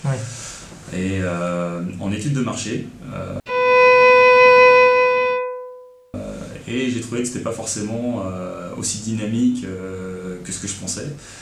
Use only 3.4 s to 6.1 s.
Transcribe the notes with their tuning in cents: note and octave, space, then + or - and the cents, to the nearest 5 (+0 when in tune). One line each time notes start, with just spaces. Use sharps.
B4 +25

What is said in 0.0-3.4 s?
Ouais. Et en études de marché.